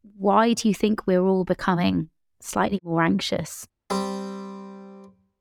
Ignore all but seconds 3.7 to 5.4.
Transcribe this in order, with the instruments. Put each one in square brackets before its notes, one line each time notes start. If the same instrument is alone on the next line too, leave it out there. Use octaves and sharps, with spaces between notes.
[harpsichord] G3 C4